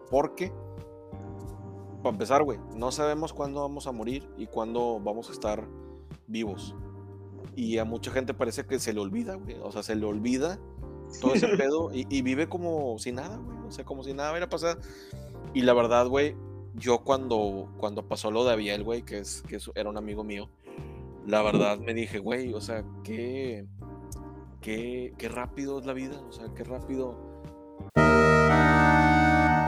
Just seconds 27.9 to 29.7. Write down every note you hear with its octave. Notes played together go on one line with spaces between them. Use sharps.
D#2 A#4 D#5 E5
D4 D#4 F#5